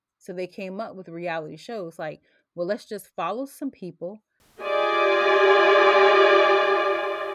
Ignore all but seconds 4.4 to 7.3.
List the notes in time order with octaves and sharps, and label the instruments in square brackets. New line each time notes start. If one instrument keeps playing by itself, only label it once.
[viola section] F4 G4 G#4 D5 D#5 G#5